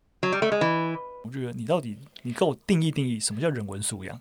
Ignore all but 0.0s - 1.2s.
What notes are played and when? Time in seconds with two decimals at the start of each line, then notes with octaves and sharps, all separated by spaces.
0.23 F#3
0.32 G3
0.42 A3
0.52 G#3
0.61 E3